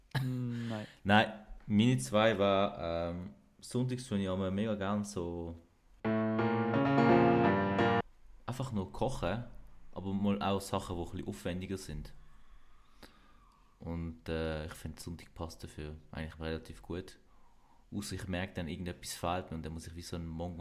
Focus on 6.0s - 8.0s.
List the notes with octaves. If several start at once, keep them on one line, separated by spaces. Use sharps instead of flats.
A2 A3
A#2 A#3
C#3 C#4
C#3 C#4
A#2 A#3
F2 F3
G2 G3
A#2 A#3